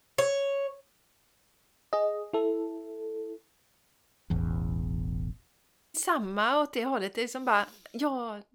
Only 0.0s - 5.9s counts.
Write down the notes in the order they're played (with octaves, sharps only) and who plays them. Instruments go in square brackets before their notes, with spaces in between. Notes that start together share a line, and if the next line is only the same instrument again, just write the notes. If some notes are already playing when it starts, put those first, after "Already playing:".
[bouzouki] C#5
[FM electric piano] G#4 D#5
E4 A4
[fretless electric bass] E1 A1 E2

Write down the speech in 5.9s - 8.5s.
samma åt det hållet. Det är som bara, ja,